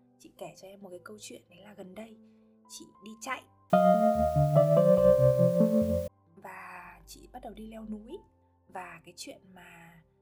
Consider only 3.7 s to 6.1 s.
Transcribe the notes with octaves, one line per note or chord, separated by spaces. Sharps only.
F#3 D#5 F5
A3
D#2
D3
D#3 D5 E5
F#3 C5 D5
C2 C5 D5
C3
F3
A3
F2